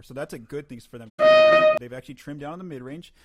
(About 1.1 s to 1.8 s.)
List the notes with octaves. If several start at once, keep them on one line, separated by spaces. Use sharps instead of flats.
D#5